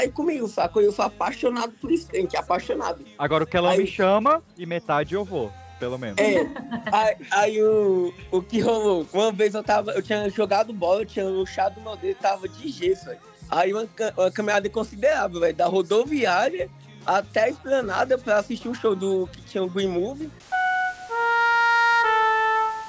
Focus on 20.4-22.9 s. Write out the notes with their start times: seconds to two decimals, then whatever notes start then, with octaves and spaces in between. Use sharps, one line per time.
20.52 F#5
21.11 A#4
22.04 A4